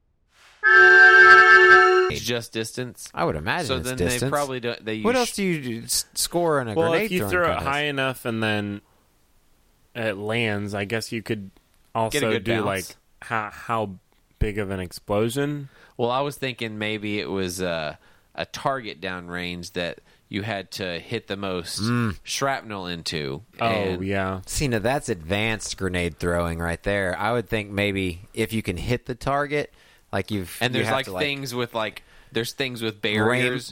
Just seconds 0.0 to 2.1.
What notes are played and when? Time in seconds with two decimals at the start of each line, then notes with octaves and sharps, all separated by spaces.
0.65 F#4 A4 F6 G6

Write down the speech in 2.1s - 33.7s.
It's just distance. I would imagine So it's then distance. they probably don't. They use what else do you do- score in a well, grenade if you throwing throw it contest? high enough and then it lands, I guess you could also do bounce. like how how big of an explosion. Well, I was thinking maybe it was uh, a target downrange that you had to hit the most mm. shrapnel into. Oh and- yeah, See, now that's advanced grenade throwing right there. I would think maybe if you can hit the target, like you've And there's have like to, things with like there's things with rain, barriers.